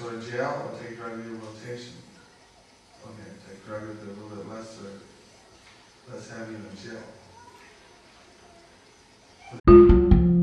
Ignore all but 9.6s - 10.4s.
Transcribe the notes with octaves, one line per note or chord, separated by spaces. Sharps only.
G#3 F4
F#3
F3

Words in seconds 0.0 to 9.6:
go to jail or take drug rehabilitation. Okay, take drug with a little bit less or let's have you in jail. But